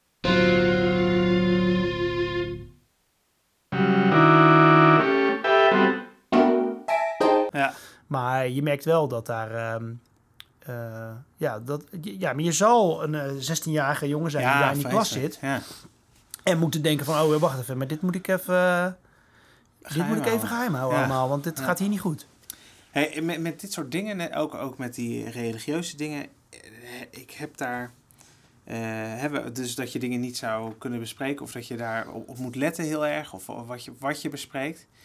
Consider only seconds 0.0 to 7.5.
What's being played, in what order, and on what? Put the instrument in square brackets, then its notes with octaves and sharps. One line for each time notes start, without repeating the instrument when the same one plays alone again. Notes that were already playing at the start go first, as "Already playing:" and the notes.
[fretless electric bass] D1 B1 [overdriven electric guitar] F#3 [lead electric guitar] F4 [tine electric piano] C5
[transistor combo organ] C#3 F#3 G3
D#3 D4 E4 F#4 A#4
A3 C#4 G4
G4 A4 B4 E5 G5
G3 B3 C4 F#4 A4
[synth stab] A3 B3 D4 F#4 A#4 G5
E5 G#5 A5 A#6 B6 D7
D#4 G#4 C5 D#5 G5 A5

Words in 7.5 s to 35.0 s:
Ja. Maar je merkt wel dat daar. ehm, eh, ja, dat, ja, maar je zal een eh, 16-jarige jongen zijn die daar in die klas zit. Ja. En moeten denken van, oh, wacht even, maar dit moet ik even... dit moet ik even geheim houden Ja. allemaal, want dit gaat hier niet goed. Hey, met, met dit soort dingen, ook, ook met die religieuze dingen, eh, ik heb daar. Eh, hebben dus dat je dingen niet zou kunnen bespreken of dat je daar op, moet letten heel erg of, of wat, je, wat je bespreekt.